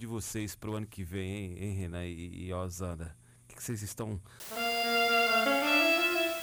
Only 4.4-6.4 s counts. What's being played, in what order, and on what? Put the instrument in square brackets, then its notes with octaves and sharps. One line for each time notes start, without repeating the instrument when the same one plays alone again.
[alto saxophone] A3
[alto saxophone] A#3 [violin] F5
[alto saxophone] A#3
A#3
A3
C#4
[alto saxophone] D4 [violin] E5
[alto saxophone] E4
F4
E4